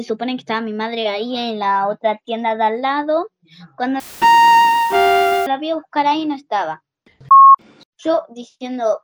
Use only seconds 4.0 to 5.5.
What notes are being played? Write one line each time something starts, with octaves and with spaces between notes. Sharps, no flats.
A#5
G4 F5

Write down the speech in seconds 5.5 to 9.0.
la vi a buscar ahí no estaba. Yo diciendo,